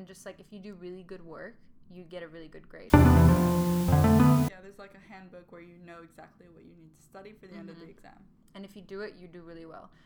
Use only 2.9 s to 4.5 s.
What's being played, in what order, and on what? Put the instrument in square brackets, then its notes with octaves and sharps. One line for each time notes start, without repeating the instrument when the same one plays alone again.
[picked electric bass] E2 C3 D4
B3
E3
F3
F2 D3
A3
B3